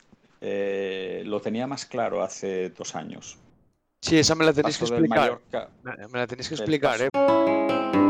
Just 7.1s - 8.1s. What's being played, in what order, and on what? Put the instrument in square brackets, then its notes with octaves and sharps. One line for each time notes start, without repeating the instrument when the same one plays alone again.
[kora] C#4
E4
G#3
C4
G2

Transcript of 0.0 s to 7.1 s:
eh, lo tenía más claro hace dos años. Sí, esa me la tenéis que explicar. Me la tenéis que explicar, ¿eh?